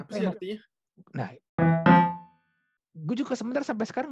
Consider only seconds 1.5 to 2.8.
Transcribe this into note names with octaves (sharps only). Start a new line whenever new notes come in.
E3
F3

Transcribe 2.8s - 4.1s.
gue juga sebenarnya sampai sekarang